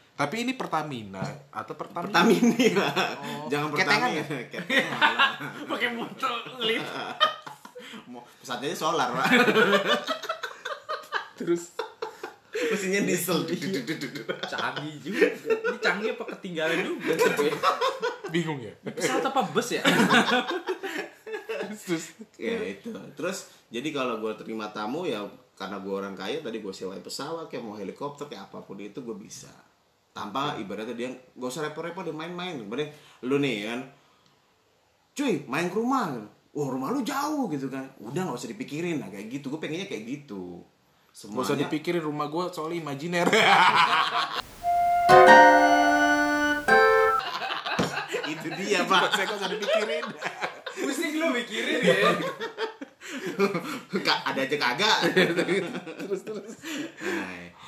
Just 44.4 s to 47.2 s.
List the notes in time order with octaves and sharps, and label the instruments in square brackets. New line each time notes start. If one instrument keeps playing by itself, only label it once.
[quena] F5
[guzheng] F#4 C5 A5 [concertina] D#5 F#5 C6
[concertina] D4 F#6 [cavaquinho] G5 A#5
[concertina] A4 C5 [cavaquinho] G5 [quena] E6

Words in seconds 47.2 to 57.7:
itu dia pak. Saya gak usah dipikirin. Pusing lu mikirin ya. Kak, ada aja kagak. terus terus. Nah,